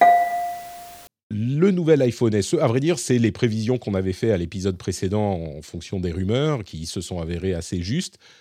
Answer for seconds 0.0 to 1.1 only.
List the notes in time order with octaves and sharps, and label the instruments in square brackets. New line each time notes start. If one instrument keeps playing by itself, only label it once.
[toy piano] F5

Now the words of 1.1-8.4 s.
le nouvel iPhone SE, à vrai dire, c'est les prévisions qu'on avait fait à l'épisode précédent en fonction des rumeurs qui se sont avérées assez justes.